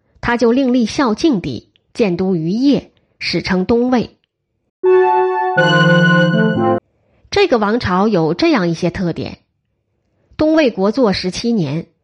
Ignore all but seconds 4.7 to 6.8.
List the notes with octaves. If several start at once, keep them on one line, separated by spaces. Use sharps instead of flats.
F#4 A5
D#3 F3 C5 F#6
A3
A2 C4 F4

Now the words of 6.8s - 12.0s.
这个王朝有这样一些特点：东魏国祚十七年，